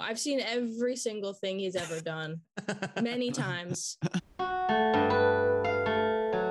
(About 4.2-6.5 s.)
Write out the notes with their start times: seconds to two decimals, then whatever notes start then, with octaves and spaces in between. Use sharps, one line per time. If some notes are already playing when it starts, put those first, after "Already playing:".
4.39 F#4
4.69 A3
4.93 G2
5.10 B4
5.64 F5
5.86 A3
6.33 F#3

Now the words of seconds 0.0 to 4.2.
I've seen every single thing he's ever done many times.